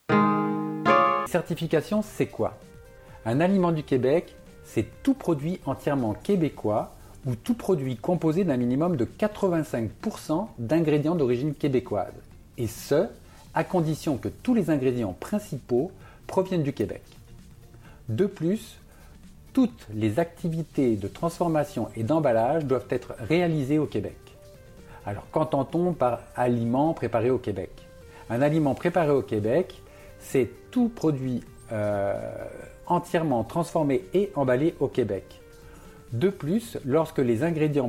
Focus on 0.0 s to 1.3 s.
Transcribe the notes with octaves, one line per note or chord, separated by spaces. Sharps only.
D#3 G#3
F4 G#4 C#5 D5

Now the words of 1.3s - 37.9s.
certifications, c'est quoi? Un aliment du Québec, c'est tout produit entièrement québécois ou tout produit composé d'un minimum de 85% d'ingrédients d'origine québécoise. Et ce, à condition que tous les ingrédients principaux proviennent du Québec. De plus, toutes les activités de transformation et d'emballage doivent être réalisées au Québec. Alors qu'entend-on par aliment préparé au Québec? Un aliment préparé au Québec, c'est tout produit euh, entièrement transformé et emballé au Québec. De plus, lorsque les ingrédients